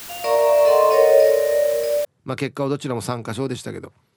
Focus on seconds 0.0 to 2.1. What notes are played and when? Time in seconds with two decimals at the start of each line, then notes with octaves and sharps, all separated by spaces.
0.09 F5
0.24 A#4 D5 E5 A#5 C#6
0.65 A4 D#5 F#5 C6
0.90 A4 A#4 C#5 D#5
1.20 A#4 D5
1.84 D5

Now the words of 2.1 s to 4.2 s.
まあ結果はどちらも参加賞でしたけど